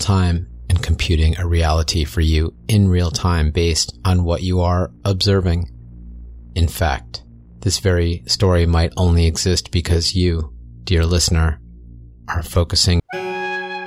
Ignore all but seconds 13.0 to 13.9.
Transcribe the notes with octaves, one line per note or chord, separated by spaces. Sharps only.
F#5
F#3 G#5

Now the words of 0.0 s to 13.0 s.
time and computing a reality for you in real time based on what you are observing. In fact, this very story might only exist because you, dear listener, are focusing